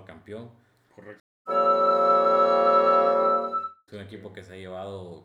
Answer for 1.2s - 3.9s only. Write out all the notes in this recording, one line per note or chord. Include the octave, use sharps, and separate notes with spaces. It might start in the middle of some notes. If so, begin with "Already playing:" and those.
F2 G3 A#3 C#5 E6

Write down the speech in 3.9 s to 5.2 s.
Es un equipo que se ha llevado,